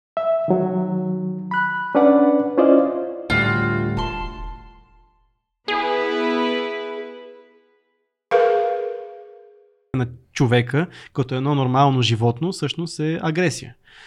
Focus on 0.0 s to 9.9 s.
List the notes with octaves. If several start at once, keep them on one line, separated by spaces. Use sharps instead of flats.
E5
D#3 F#3
B5 F#6
C#4 D4 B4 D5 F#5
C#4 E4 F4 C5 D5 D#5
D2 A2 G3 F4 F#4
E1 A5 C6
B3 E4 G#4 B4
G#4 A#4 B4 F5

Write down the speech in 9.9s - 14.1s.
на човека, като едно нормално животно, всъщност е агресия.